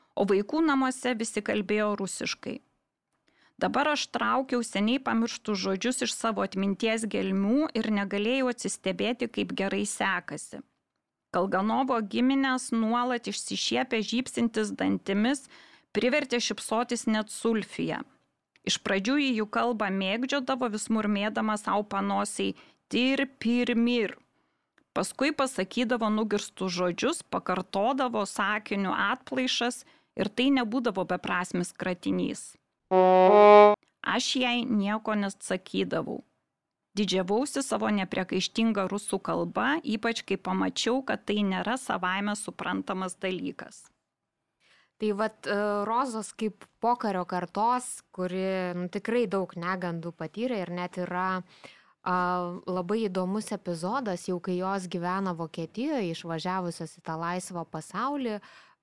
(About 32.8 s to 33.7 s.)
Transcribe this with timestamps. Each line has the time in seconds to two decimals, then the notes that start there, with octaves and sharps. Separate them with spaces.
32.92 F#3
33.29 G#3